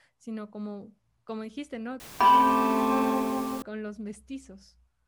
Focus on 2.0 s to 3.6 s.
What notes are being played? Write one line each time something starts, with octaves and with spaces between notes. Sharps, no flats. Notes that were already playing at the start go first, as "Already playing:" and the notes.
A3 C4 C#4 G4 C5 B5